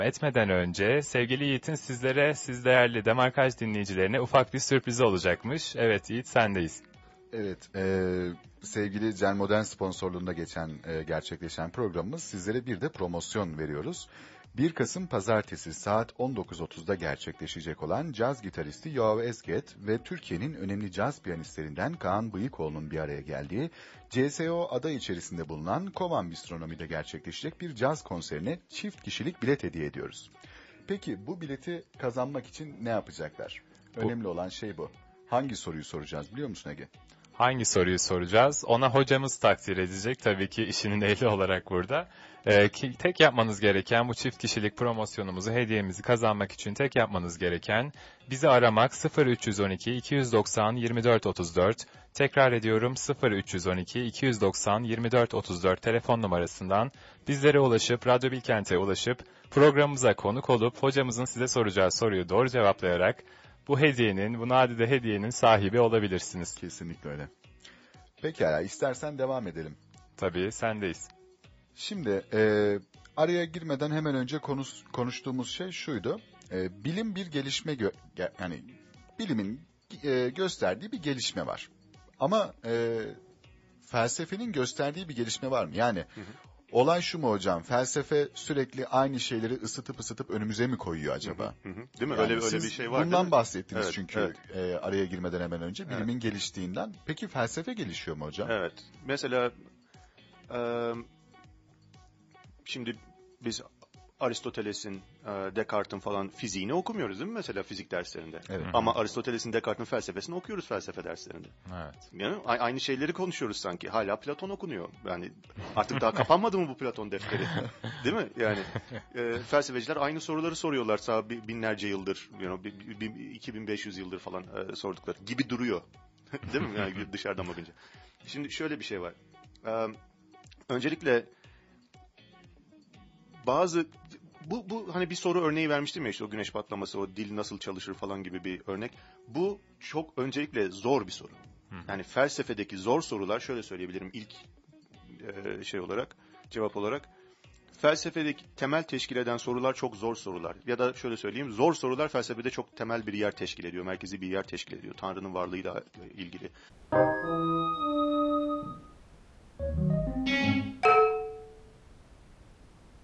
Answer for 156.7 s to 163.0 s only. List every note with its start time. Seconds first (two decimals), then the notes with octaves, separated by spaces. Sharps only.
156.92 D#4 G4 C5 G#6
157.22 E3 D#6
157.78 D4
159.60 D#2 C#5
159.74 D#3 F#3
159.90 G#1 D#5
160.07 C4
160.27 C#4
160.40 G#2 G#3 C4
160.83 A4 F#5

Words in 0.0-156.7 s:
etmeden önce sevgili Yiğit'in sizlere, siz değerli demarkaj dinleyicilerine ufak bir sürprizi olacakmış. Evet Yiğit sendeyiz. Evet, e, sevgili Cel Modern sponsorluğunda geçen e, gerçekleşen programımız sizlere bir de promosyon veriyoruz. 1 Kasım Pazartesi saat 19.30'da gerçekleşecek olan caz gitaristi Yoav Ezget ve Türkiye'nin önemli caz piyanistlerinden Kaan Bıyıkoğlu'nun bir araya geldiği CSO aday içerisinde bulunan Kovan Bistronomi'de gerçekleşecek bir caz konserine çift kişilik bilet hediye ediyoruz. Peki bu bileti kazanmak için ne yapacaklar? Önemli olan şey bu. Hangi soruyu soracağız biliyor musun Ege? Hangi soruyu soracağız? Ona hocamız takdir edecek tabii ki işinin ehli olarak burada. Ee, ki, tek yapmanız gereken bu çift kişilik promosyonumuzu, hediyemizi kazanmak için tek yapmanız gereken bizi aramak 0312 290 24 34. Tekrar ediyorum 0312 290 24 34 telefon numarasından bizlere ulaşıp, Radyo Bilkent'e ulaşıp programımıza konuk olup hocamızın size soracağı soruyu doğru cevaplayarak bu hediyenin, bu nadide hediyenin sahibi olabilirsiniz. Kesinlikle öyle. Pekala istersen devam edelim. Tabii sendeyiz. Şimdi e, araya girmeden hemen önce konuş, konuştuğumuz şey şuydu. E, bilim bir gelişme, gö- yani bilimin e, gösterdiği bir gelişme var. Ama e, felsefenin gösterdiği bir gelişme var mı? Yani olay şu mu hocam? Felsefe sürekli aynı şeyleri ısıtıp ısıtıp önümüze mi koyuyor acaba? Hı hı. Değil mi? Yani öyle öyle bir şey var. Bundan değil mi? bahsettiniz Evet, çünkü evet. e, araya girmeden hemen önce bilimin geliştiğinden. Peki felsefe gelişiyor mu hocam? Evet. Mesela e, şimdi biz Aristoteles'in, e, Descartes'in falan fiziğini okumuyoruz değil mi mesela fizik derslerinde? Evet. Ama Aristoteles'in, Descartes'in felsefesini okuyoruz felsefe derslerinde. Evet. Yani aynı şeyleri konuşuyoruz sanki. Hala Platon okunuyor. Yani artık daha kapanmadı mı bu Platon defteri? Değil mi? Yani e, felsefeciler aynı soruları soruyorlar sağ bi- binlerce yıldır, you know, bi- bi- bi- 2500 yıldır falan e, sordukları gibi duruyor. Değil mi? Yani dışarıdan bakınca. Şimdi şöyle bir şey var. E, öncelikle bazı bu, bu hani bir soru örneği vermiştim ya işte o güneş patlaması, o dil nasıl çalışır falan gibi bir örnek. Bu çok öncelikle zor bir soru. Yani felsefedeki zor sorular şöyle söyleyebilirim ilk e, şey olarak, cevap olarak. Felsefedeki temel teşkil eden sorular çok zor sorular. Ya da şöyle söyleyeyim, zor sorular felsefede çok temel bir yer teşkil ediyor, merkezi bir yer teşkil ediyor. Tanrı'nın varlığıyla ilgili,